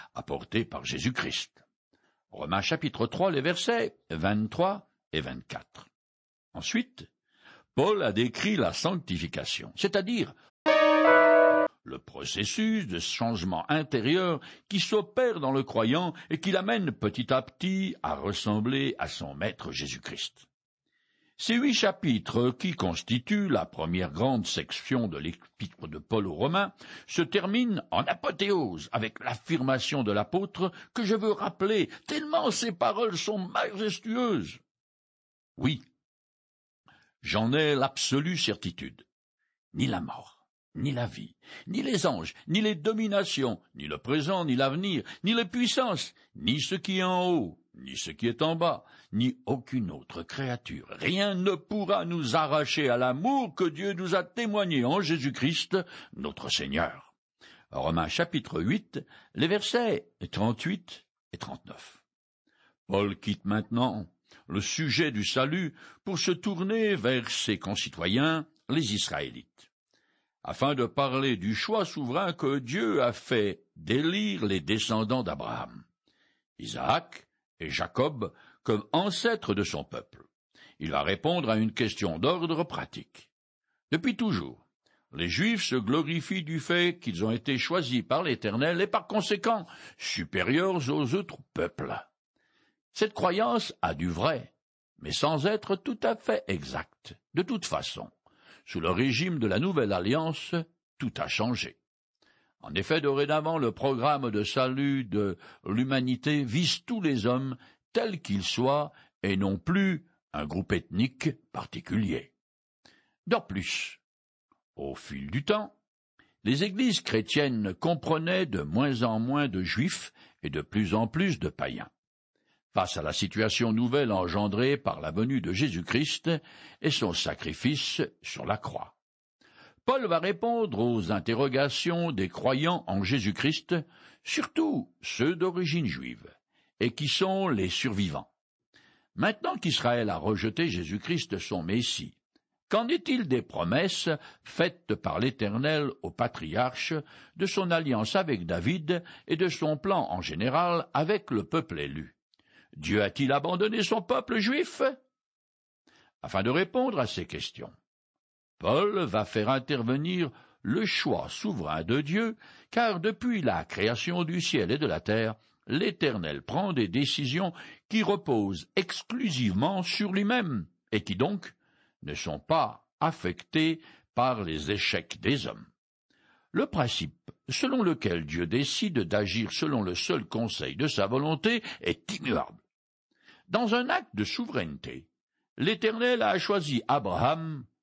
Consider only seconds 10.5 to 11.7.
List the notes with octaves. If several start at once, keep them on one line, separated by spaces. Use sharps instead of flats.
D#4 C#5 D5
B4 E5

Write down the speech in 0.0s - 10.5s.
apportée par Jésus-Christ. Romains chapitre 3, les versets 23 et 24. Ensuite, Paul a décrit la sanctification, c'est-à-dire